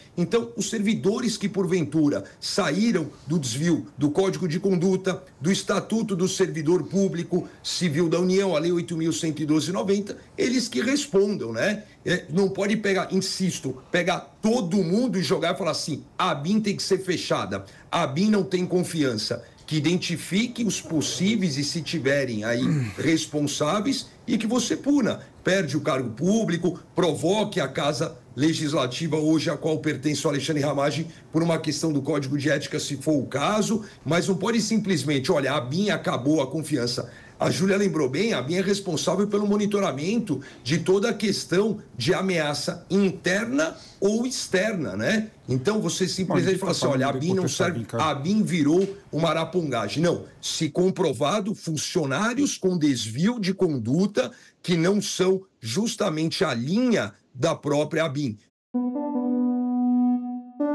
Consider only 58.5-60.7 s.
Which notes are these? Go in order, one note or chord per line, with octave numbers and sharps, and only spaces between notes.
B3
D4
B3
D4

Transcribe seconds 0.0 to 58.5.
Então, os servidores que porventura saíram do desvio do Código de Conduta, do Estatuto do Servidor Público Civil da União, a Lei 8.112/90, eles que respondam, né? É, não pode pegar, insisto, pegar todo mundo e jogar e falar assim: a BIM tem que ser fechada, a BIM não tem confiança. Que identifique os possíveis e, se tiverem aí responsáveis, e que você puna. Perde o cargo público, provoque a casa legislativa hoje a qual pertence o Alexandre Ramagem por uma questão do Código de Ética, se for o caso, mas não pode simplesmente, olha, a BIM acabou a confiança. A Júlia lembrou bem, a BIM é responsável pelo monitoramento de toda a questão de ameaça interna ou externa, né? Então você simplesmente fala assim, olha, a BIM não serve, a BIM virou uma arapongagem. Não, se comprovado funcionários com desvio de conduta que não são justamente a linha da própria ABIN.